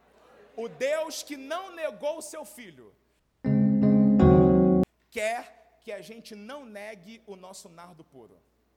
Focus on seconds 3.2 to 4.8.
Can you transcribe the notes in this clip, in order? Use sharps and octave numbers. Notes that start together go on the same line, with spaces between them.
C#3 G#3 C4
C#3 G#3 C4
D#2 D#3 F#3 C4 F#4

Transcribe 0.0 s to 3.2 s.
O Deus que não negou o seu filho